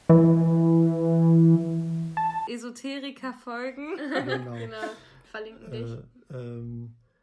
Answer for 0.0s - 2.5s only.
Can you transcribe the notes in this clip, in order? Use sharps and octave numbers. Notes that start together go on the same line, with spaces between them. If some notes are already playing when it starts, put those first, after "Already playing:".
E3
A5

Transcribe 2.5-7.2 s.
Esoteriker folgen. Genau. Genau, verlinken dich. Äh, ähm,